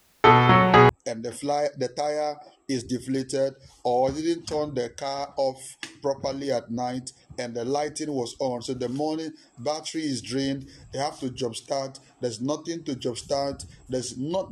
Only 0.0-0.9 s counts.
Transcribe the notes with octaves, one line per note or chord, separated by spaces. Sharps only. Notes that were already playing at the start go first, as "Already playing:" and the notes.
B2 A4
F#3
B2 G#4